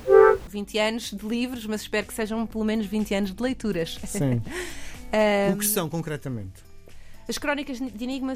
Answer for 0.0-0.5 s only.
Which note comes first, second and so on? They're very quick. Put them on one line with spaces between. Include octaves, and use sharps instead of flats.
C5 G4 A4 B4